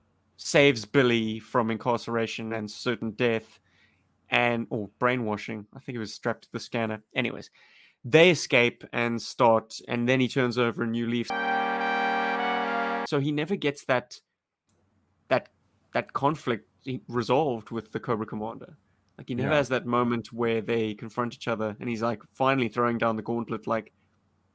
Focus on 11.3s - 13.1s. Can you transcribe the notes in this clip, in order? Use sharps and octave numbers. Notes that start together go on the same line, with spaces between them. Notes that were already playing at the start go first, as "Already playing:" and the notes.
Already playing: G3 A#3 C#4 G5
G5
F#5
F5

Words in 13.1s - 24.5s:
So he never gets that that that conflict resolved with the Cobra Commander. Like he never Yeah. has that moment where they confront each other, and he's like finally throwing down the gauntlet, like,